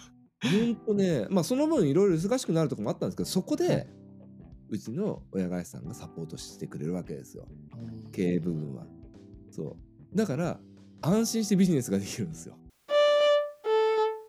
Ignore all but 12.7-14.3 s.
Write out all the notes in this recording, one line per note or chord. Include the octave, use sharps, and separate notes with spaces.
D5
A4